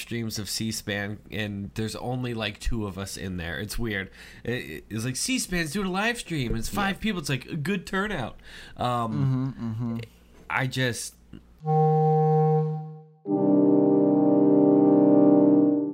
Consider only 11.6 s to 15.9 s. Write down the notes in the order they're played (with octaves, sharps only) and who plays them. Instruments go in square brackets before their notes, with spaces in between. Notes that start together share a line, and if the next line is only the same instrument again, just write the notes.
[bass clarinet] D#3
[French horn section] C3 D#3 G3 D4 G4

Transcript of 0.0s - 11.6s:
streams of C-SPAN, and there's only like two of us in there. It's weird. It, it's like C-SPAN's doing a live stream. It's five people. It's like a good turnout. Um, mm-hmm, mm-hmm. I just